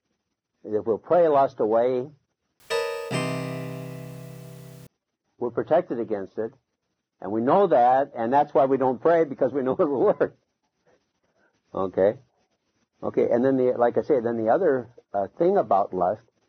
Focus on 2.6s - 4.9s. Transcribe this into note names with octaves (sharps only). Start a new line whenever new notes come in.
A#4 B4 C#5 D#5 A5
C2 E3 D#4 G4 C6